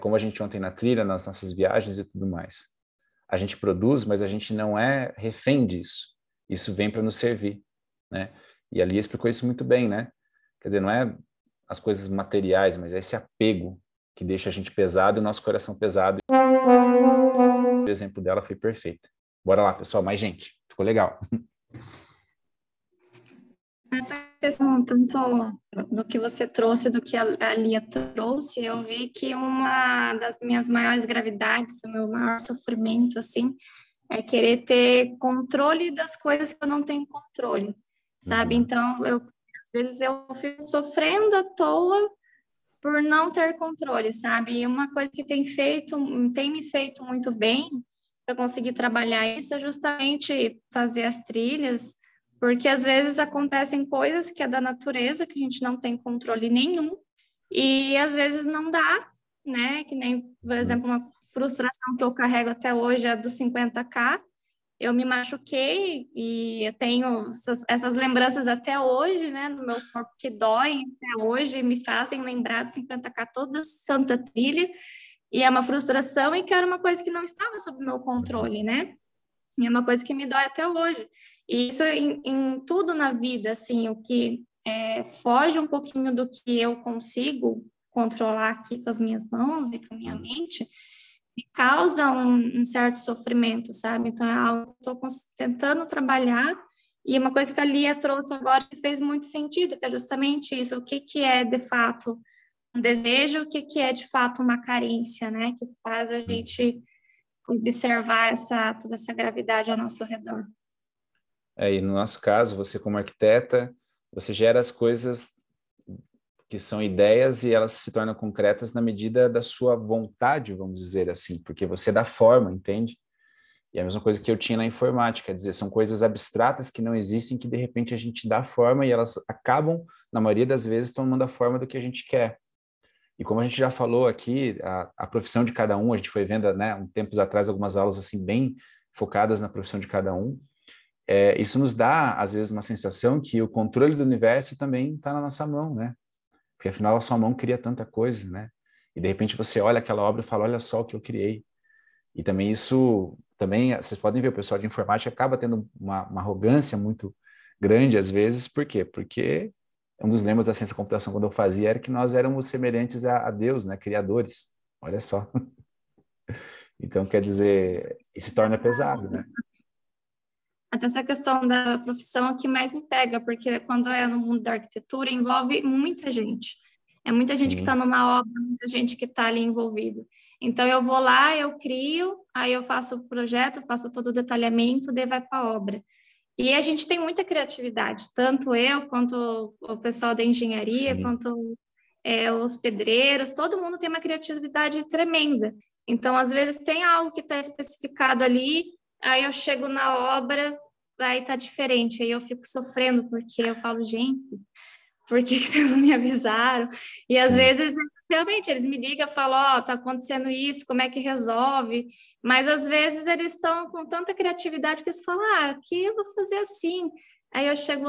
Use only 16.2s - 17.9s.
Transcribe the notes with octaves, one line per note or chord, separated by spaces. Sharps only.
C4
B3
C4
B3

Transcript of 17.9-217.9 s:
e o exemplo dela foi perfeito. Bora lá, pessoal, mais gente. Ficou legal. Essa questão, tanto do que você trouxe, do que a Lia trouxe, eu vi que uma das minhas maiores gravidades, o meu maior sofrimento, assim, é querer ter controle das coisas que eu não tenho controle, sabe? Uhum. Então, eu, às vezes eu fico sofrendo à toa por não ter controle, sabe? E uma coisa que tem feito, tem me feito muito bem para conseguir trabalhar isso é justamente fazer as trilhas, porque às vezes acontecem coisas que é da natureza, que a gente não tem controle nenhum, e às vezes não dá, né? Que nem, por uhum. exemplo, uma frustração que eu carrego até hoje é dos 50k. Eu me machuquei e eu tenho essas, essas lembranças até hoje, né, no meu corpo que doem até hoje, me fazem lembrar dos 50k toda santa trilha. E é uma frustração e que era uma coisa que não estava sob meu controle, né? E é uma coisa que me dói até hoje. E isso em, em tudo na vida, assim, o que é, foge um pouquinho do que eu consigo controlar aqui com as minhas mãos e com a minha mente, me causa um, um certo sofrimento, sabe? Então é algo que estou tentando trabalhar. E uma coisa que a Lia trouxe agora que fez muito sentido, que é justamente isso, o que, que é de fato um desejo, o que, que é de fato uma carência, né? Que faz a gente observar essa, toda essa gravidade ao nosso redor. É, e no nosso caso, você como arquiteta, você gera as coisas que são ideias e elas se tornam concretas na medida da sua vontade, vamos dizer assim, porque você dá forma, entende? E é a mesma coisa que eu tinha na informática, quer dizer, são coisas abstratas que não existem, que de repente a gente dá forma e elas acabam, na maioria das vezes, tomando a forma do que a gente quer. E como a gente já falou aqui, a, a profissão de cada um, a gente foi vendo, né, um tempos atrás, algumas aulas assim bem focadas na profissão de cada um. É, isso nos dá, às vezes, uma sensação que o controle do universo também está na nossa mão, né? Porque afinal a sua mão cria tanta coisa, né? E de repente você olha aquela obra e fala, olha só o que eu criei. E também isso, também, vocês podem ver, o pessoal de informática acaba tendo uma, uma arrogância muito grande às vezes, por quê? Porque um dos lemas da ciência da computação quando eu fazia era que nós éramos semelhantes a, a Deus, né, criadores. Olha só. Então, quer dizer, isso torna pesado, né? Até essa questão da profissão é que mais me pega, porque quando é no mundo da arquitetura, envolve muita gente. É muita gente Sim. que está numa obra, muita gente que está ali envolvido. Então, eu vou lá, eu crio, aí eu faço o projeto, faço todo o detalhamento, daí vai para a obra. E a gente tem muita criatividade, tanto eu quanto o pessoal da engenharia, Sim. quanto é, os pedreiros, todo mundo tem uma criatividade tremenda. Então, às vezes, tem algo que está especificado ali, aí eu chego na obra, aí está diferente, aí eu fico sofrendo, porque eu falo, gente, por que, que vocês não me avisaram? E às Sim. vezes, realmente, eles me ligam e falam, ó, oh, tá acontecendo isso, como é que resolve? Mas às vezes eles estão com tanta criatividade que eles falam, ah, aqui eu vou fazer assim. Aí eu chego